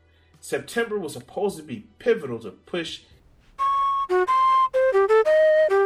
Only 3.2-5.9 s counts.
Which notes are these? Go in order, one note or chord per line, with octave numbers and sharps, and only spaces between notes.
C#6
F#4
C6
C5
G4
A4
D#5
G4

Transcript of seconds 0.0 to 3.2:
September was supposed to be pivotal to push